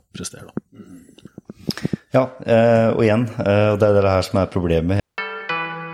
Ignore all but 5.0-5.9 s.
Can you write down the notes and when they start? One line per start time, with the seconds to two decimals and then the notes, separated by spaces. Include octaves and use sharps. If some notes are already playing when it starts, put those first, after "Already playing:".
5.18 G3 A4
5.49 E3 B4